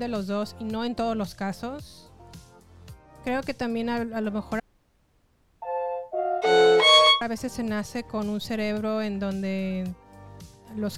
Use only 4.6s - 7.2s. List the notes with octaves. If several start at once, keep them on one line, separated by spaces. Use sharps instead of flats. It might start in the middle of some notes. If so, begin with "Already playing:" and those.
C5 F5 A5
F#4 D#5 F5
F3 C#4 A4 F#5
A#4 B4 D#5 C#6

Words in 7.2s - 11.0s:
a veces se nace con un cerebro en donde los